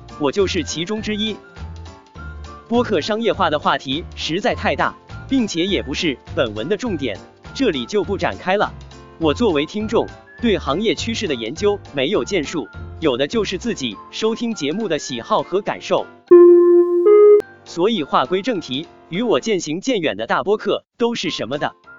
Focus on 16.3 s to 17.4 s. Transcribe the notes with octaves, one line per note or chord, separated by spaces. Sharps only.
F4
G#4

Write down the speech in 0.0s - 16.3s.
我就是其中之一。播客商业化的话题实在太大，并且也不是本文的重点，这里就不展开了。我作为听众，对行业趋势的研究没有建树，有的就是自己收听节目的喜好和感受。